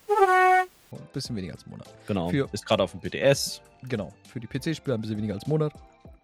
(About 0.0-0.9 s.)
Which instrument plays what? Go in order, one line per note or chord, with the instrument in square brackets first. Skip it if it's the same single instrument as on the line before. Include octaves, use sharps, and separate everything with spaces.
[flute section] G#4
A4
G4
F#4